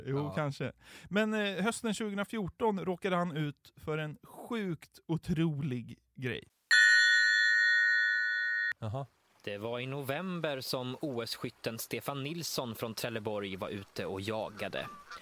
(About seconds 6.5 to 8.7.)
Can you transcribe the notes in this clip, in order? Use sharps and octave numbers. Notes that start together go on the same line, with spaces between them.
F#6 A6 A#6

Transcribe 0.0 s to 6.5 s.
Jo, ja. kanske. Men eh, hösten 2014 råkade han ut för en sjukt otrolig grej.